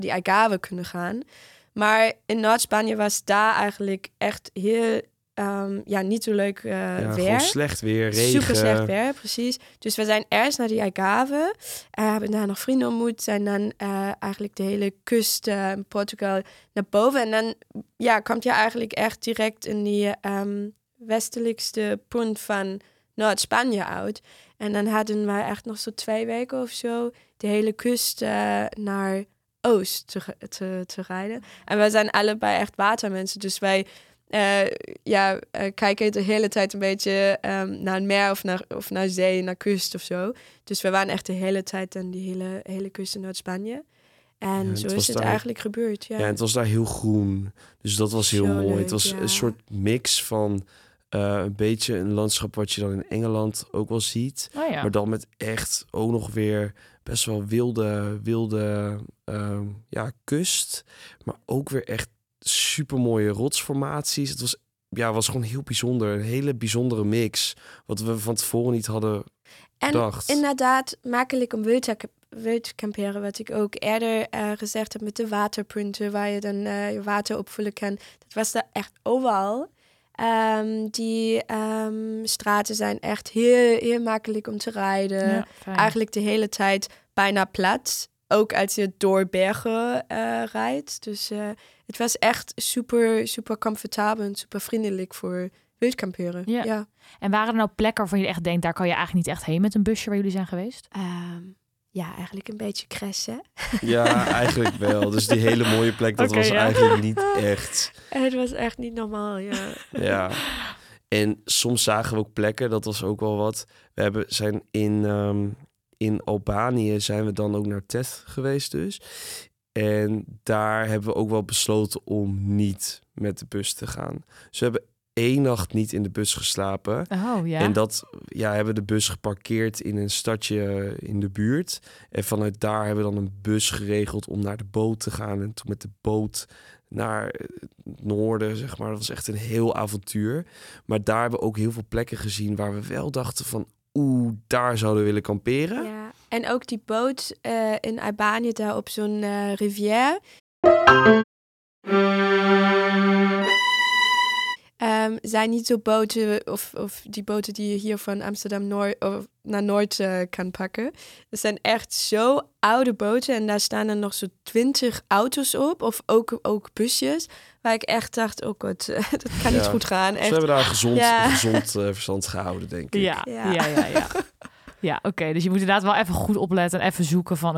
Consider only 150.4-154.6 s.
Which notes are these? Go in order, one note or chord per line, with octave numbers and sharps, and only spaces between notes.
F4 D#5 E5
C3 C6 D#6 E6 G6 F7
A3
G3
B5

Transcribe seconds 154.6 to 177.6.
ehm, zijn niet zo boten of, of die boten die je hier van Amsterdam Noord of naar Noord eh, kan pakken. Het zijn echt zo oude boten en daar staan er nog zo twintig auto's op of ook, ook busjes. Waar ik echt dacht, oh god, dat kan niet goed gaan. Echt. we hebben daar gezond, Ja. gezond verstand gehouden, denk ik. Ja, Ja. ja, ja, ja. Ja, oké. Dus je moet inderdaad wel even goed opletten en even zoeken van...